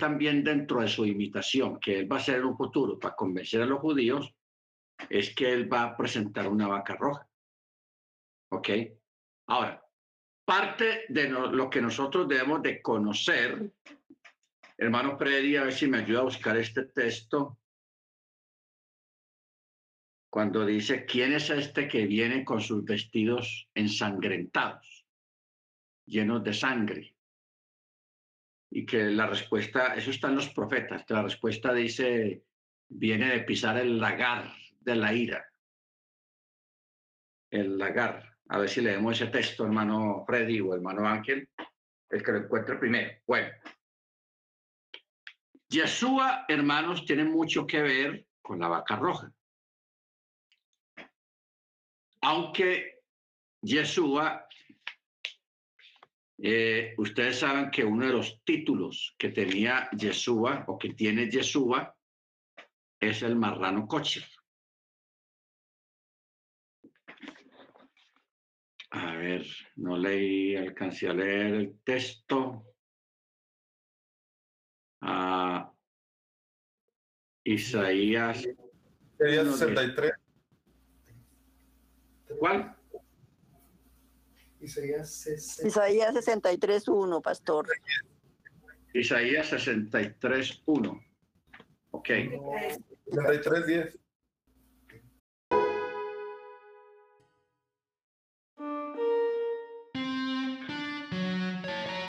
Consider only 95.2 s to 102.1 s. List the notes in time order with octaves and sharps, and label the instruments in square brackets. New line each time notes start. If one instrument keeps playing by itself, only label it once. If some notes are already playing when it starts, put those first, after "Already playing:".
[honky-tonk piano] G#4 B4
[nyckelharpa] D4
A#4
[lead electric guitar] C4
D4
F#3
C#5 A5
C#5 A#5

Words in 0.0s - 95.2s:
también dentro de su imitación, que él va a hacer en un futuro para convencer a los judíos, es que él va a presentar una vaca roja. ¿Ok? Ahora, parte de lo que nosotros debemos de conocer, hermano Freddy, a ver si me ayuda a buscar este texto, cuando dice, ¿quién es este que viene con sus vestidos ensangrentados, llenos de sangre? Y que la respuesta, eso está en los profetas, que la respuesta dice, viene de pisar el lagar de la ira. El lagar. A ver si leemos ese texto, hermano Freddy o hermano Ángel, el que lo encuentre primero. Bueno. Yeshua, hermanos, tiene mucho que ver con la vaca roja. Aunque Yeshua, eh, ustedes saben que uno de los títulos que tenía Yeshua o que tiene Yeshua es el marrano coche. A ver, no leí, alcancé a leer el texto. Ah, Isaías. Isaías 63. ¿Cuál? Isaías 63.1, pastor. Isaías 63.1. Ok. 63.10.